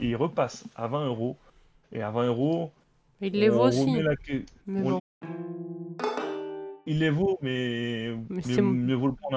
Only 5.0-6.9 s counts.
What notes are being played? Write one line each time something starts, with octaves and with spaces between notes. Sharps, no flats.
E3 F3
B3 A4
D#3 D4 G4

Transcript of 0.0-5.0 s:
il repasse à 20 euros. Et à 20 euros, Il les vaut aussi. la Mais on- bon.